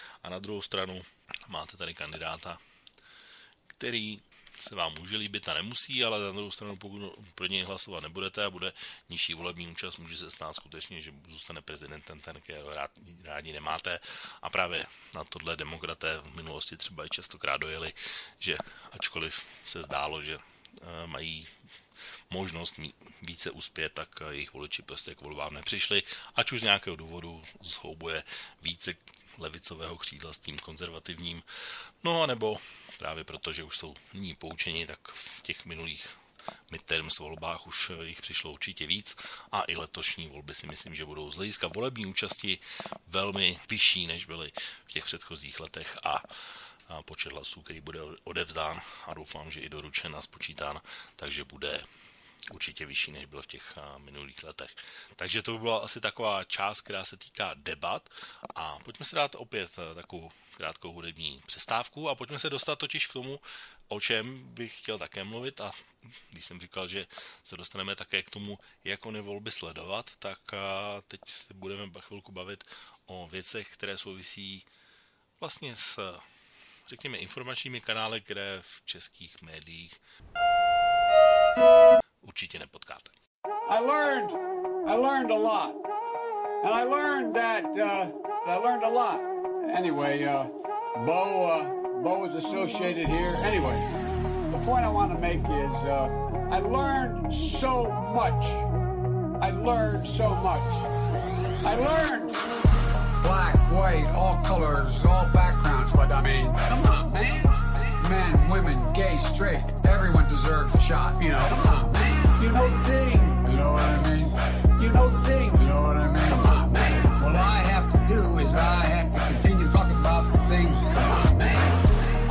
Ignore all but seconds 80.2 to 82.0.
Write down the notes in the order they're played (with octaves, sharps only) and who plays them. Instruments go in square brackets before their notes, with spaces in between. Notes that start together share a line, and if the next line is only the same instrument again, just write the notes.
[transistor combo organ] F5
[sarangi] D#5
[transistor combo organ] B3 [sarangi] E5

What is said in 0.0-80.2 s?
A na druhou stranu máte tady kandidáta, který se vám může líbit a nemusí, ale na druhou stranu, pokud pro něj hlasovat nebudete a bude nižší volební účast, může se stát skutečně, že zůstane prezidentem ten, který rád, rádi nemáte. A právě na tohle demokraté v minulosti třeba i častokrát dojeli, že ačkoliv se zdálo, že eh, mají možnost více uspět, tak jejich voliči prostě k volbám nepřišli, ať už z nějakého důvodu zhoubuje více levicového křídla s tím konzervativním, no a nebo právě proto, že už jsou nyní poučeni, tak v těch minulých midterms volbách už jich přišlo určitě víc. A i letošní volby si myslím, že budou z hlediska volební účasti velmi vyšší, než byly v těch předchozích letech. A počet hlasů, který bude odevzdán a doufám, že i doručen a spočítán, takže bude určitě vyšší, než byl v těch minulých letech. Takže to by byla asi taková část, která se týká debat a pojďme si dát opět takovou krátkou hudební přestávku a pojďme se dostat totiž k tomu, o čem bych chtěl také mluvit a když jsem říkal, že se dostaneme také k tomu, jak ony volby sledovat, tak teď si budeme chvilku bavit o věcech, které souvisí vlastně s, řekněme, informačními kanály, které v českých médiích